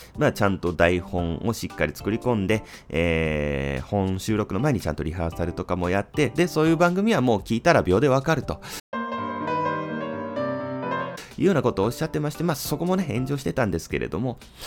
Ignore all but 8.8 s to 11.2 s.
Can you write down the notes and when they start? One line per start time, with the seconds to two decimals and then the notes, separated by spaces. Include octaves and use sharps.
8.93 A#3 C5
9.12 C5
9.18 G2
9.29 C5
9.40 D#3
9.47 B4
9.65 G3 C5
9.89 A#3
10.01 C#5
10.12 G2
10.36 C3 D5
10.60 C3
10.83 F3 B4
10.91 C5
11.00 C#5